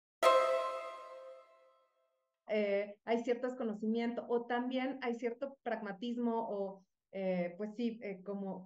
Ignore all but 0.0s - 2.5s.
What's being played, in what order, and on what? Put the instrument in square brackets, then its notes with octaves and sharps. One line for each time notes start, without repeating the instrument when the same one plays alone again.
[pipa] C5 D#5 E5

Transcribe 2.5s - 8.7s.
Eh, hay cierto desconocimiento o también hay cierto pragmatismo o, eh, pues sí, eh, como,